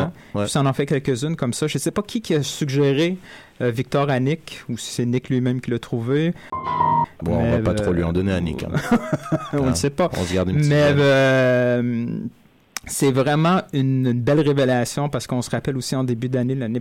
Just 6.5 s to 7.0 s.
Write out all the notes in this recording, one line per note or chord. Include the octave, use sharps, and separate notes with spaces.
C6
B5
A#5